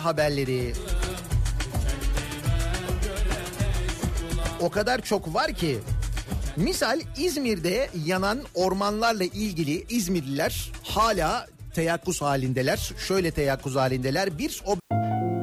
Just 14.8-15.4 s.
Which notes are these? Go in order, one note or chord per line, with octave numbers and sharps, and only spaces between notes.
A2 F5
F#5
F3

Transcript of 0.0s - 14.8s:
haberleri o kadar çok var ki misal İzmir'de yanan ormanlarla ilgili İzmirliler hala teyakkuz halindeler. Şöyle teyakkuz halindeler. Bir o